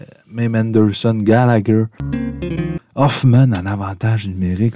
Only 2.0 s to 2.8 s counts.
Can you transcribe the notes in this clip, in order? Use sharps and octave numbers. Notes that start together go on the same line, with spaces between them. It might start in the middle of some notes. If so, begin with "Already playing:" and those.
Already playing: C#2 C#3
A#3 C4
F3
E3
D#3 F3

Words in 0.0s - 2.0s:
même Anderson, Gallagher,